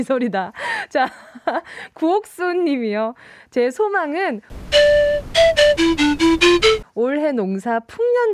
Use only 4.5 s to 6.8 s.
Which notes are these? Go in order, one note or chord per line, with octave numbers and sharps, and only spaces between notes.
D5
E5
D5
E4
D4
E4
F4
A4